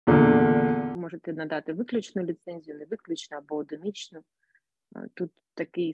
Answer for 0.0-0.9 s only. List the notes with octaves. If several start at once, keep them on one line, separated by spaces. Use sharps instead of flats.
E2 A#2 D3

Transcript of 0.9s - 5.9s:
можете надати виключну ліцензію, не виключну або одиничну. Тут такий